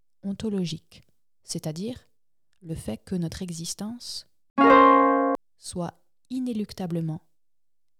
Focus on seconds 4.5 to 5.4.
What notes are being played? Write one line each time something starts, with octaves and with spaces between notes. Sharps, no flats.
C#4 A#4 C5 D#5 F5